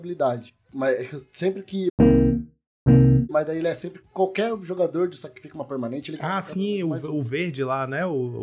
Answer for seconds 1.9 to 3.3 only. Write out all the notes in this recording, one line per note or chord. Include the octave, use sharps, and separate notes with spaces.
C2 C3 D#3 A#3
C2 C3 D#3 A#3